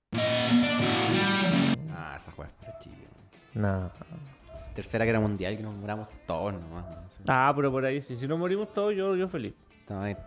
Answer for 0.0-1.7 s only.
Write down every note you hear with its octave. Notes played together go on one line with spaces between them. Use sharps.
A#2 D#5
D4
A2 F#4
G3
F#2 C#3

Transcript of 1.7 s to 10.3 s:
Ah, esa juega es chido. No. Tercera guerra mundial que nos muramos todos nomás. no. Ah, pero por ahí sí. Si no morimos todos, yo, yo feliz. Está bien.